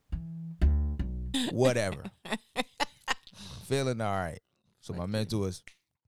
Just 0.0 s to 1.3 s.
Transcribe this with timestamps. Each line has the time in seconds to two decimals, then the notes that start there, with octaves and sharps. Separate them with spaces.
0.12 E3
0.61 D2
0.99 B1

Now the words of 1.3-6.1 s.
Whatever. Feeling all right. So my mentor is